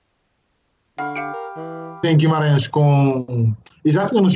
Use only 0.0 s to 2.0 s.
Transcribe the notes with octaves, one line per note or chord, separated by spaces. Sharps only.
D3 F5 F#5 B5 C#6
G4 F5 C#7 D7
A#4
E3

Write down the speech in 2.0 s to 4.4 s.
em Guimarães com e já tínhamos